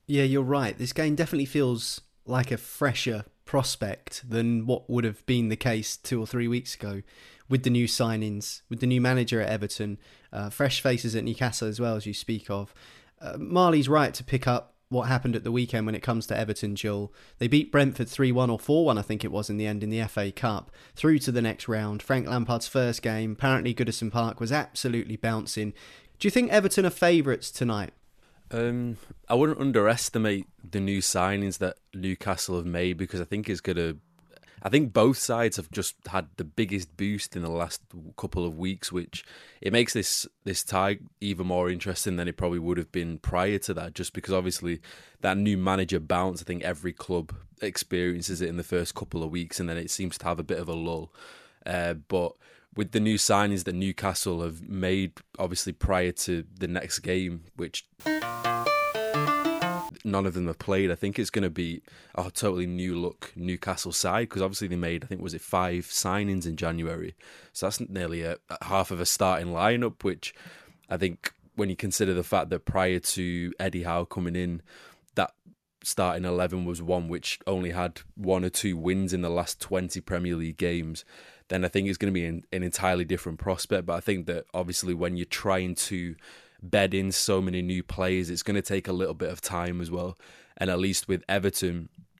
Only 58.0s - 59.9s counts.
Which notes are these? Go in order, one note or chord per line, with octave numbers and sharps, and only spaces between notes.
D#4
A#2
A#2
D5
A3
D3
D4
E4
F3